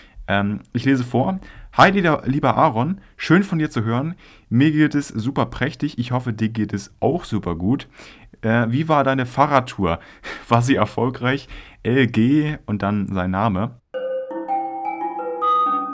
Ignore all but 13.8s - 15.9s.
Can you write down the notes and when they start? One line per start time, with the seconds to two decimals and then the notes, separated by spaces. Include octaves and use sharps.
13.94 C5
14.31 E4
14.48 G5
14.85 G#5
15.01 F4
15.19 B4
15.42 D#6
15.66 C#4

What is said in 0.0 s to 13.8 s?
Ähm, ich lese vor. Hi, lieber Aaron, schön von dir zu hören. Mir geht es super prächtig. Ich hoffe, dir geht es auch super gut. Äh, wie war deine Fahrradtour? War sie erfolgreich? LG und dann sein Name.